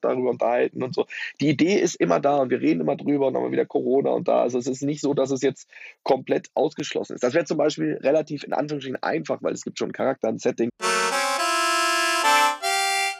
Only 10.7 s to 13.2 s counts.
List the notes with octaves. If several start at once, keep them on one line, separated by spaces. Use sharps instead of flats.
F#3 A3 A#3
C4 C#4
E4 F4
C4 D4 A4
G4 F5